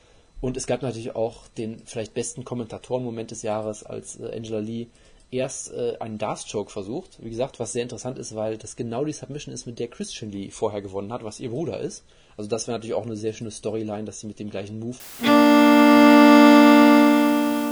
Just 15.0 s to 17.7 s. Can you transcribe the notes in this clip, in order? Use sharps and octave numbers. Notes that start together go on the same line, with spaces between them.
A#3 D4